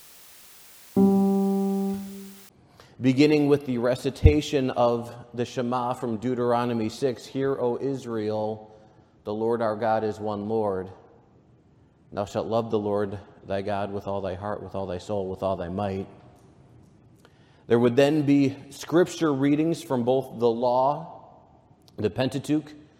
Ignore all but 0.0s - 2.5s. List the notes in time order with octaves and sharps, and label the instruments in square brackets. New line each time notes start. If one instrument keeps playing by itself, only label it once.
[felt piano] G3